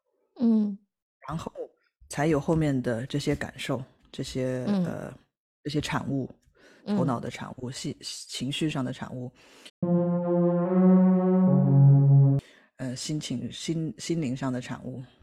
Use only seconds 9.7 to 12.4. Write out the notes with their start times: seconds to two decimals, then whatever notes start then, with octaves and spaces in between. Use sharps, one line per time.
9.83 F3
10.65 F#3
11.47 C#3